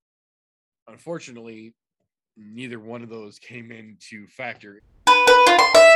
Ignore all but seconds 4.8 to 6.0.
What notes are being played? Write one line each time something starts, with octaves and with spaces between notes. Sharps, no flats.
B4
B4
F4
C6
E5